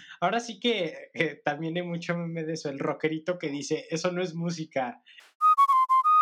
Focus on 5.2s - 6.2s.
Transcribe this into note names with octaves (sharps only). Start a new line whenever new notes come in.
D#6
C#6
C#6
C6
C6
D#6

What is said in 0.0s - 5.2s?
ahora sí que también hay mucho meme de eso, el rockerito que dice, eso no es música,